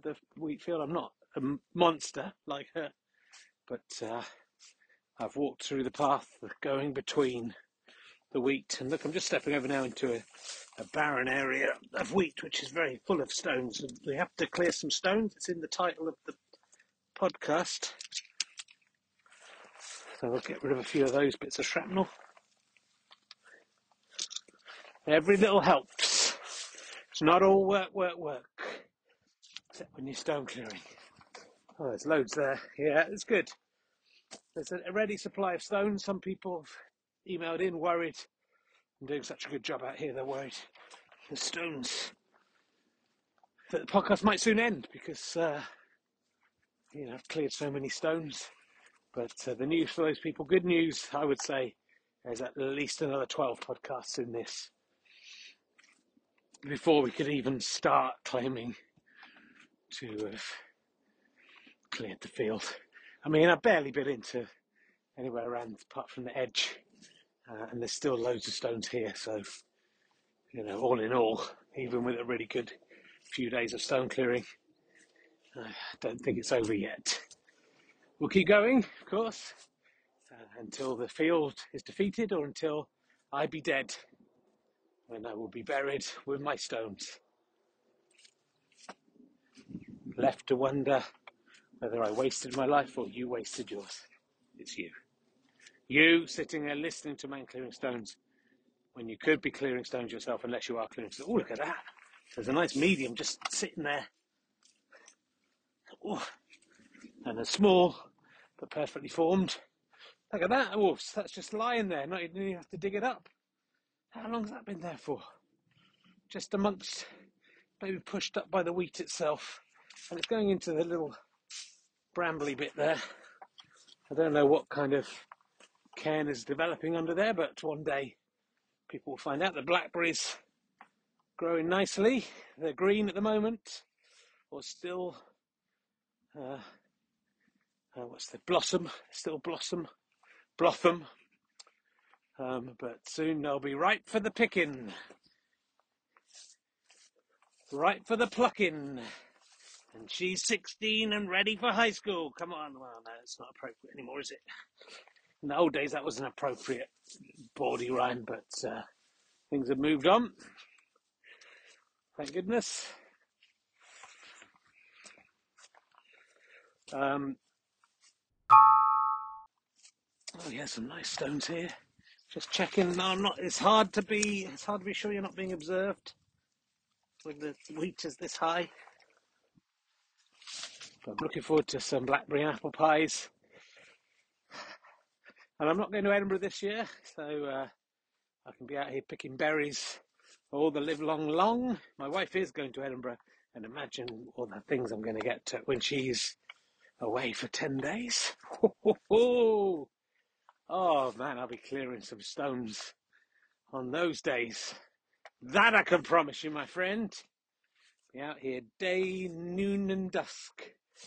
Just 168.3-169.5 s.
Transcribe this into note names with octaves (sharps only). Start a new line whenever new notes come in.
A5 C#6 D#6 E6